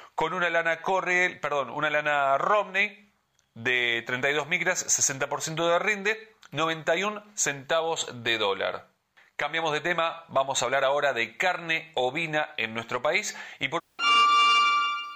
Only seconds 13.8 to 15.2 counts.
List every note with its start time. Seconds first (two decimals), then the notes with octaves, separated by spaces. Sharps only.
14.00 D6 F6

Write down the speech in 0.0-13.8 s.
con una lana Corriel, perdón, una lana Romney de 32 micras, 60% de rinde, 91 centavos de dólar. Cambiamos de tema, vamos a hablar ahora de carne ovina en nuestro país y por